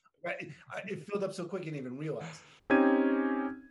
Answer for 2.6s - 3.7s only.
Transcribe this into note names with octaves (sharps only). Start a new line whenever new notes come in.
C4 C#4 D#4 G4 G#6 D#7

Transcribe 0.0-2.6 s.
right. It filled up so quick, you didn't even realize.